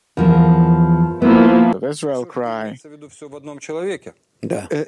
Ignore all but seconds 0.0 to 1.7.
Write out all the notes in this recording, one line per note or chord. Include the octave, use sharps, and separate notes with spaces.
E2 F3 A#4
F3 A#3 B3 E4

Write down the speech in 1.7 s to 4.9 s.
of Israel cry. Э,